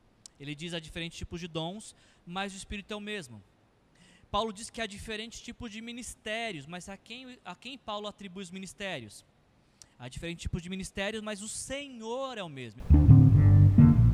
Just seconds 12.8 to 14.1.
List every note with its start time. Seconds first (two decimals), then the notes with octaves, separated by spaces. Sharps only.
12.90 D2 D4
13.08 A2 D3 C4
13.32 G1 D3
13.78 F1 D3 A#3
13.95 A#1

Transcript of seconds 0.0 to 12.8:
Ele diz há diferentes tipos de dons, mas o Espírito é o mesmo. Paulo diz que há diferentes tipos de ministérios, mas a quem, a quem Paulo atribui os ministérios? Há diferentes tipos de ministérios, mas o Senhor é o mesmo.